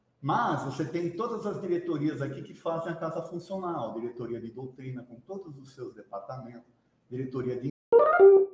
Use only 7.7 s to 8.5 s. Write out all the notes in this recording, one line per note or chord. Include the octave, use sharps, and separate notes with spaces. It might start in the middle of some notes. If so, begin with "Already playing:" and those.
A#4
D5
D#5
F5
G4